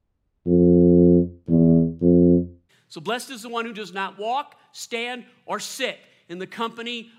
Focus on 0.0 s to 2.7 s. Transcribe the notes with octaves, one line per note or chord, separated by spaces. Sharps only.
F2
E2
F2